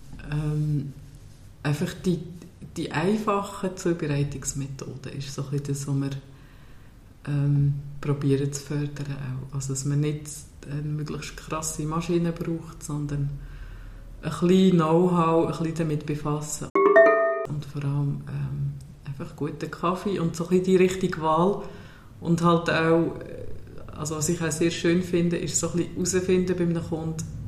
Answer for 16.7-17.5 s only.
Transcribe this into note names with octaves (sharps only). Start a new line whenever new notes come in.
G4
G#4
E5
A4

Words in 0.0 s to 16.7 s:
Ähm, einfach die, die einfache Zubereitungsmethode ist so ein bisschen das, was wir ähm, zu fördern auch. Also dass man nicht eine möglichst krasse Maschine braucht, sondern ein bisschen Know-how, damit befassen